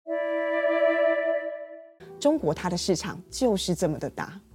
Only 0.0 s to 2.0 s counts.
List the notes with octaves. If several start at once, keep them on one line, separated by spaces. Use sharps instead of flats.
E4 D5 E5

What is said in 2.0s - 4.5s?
中国它的市场就是这么的大。